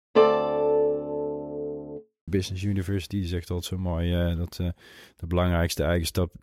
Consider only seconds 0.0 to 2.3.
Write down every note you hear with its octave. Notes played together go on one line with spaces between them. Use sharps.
D2 C4 A4 D5 A5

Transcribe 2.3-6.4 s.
Business University. Die zegt altijd zo mooi eh, dat eh, de belangrijkste eigenschap,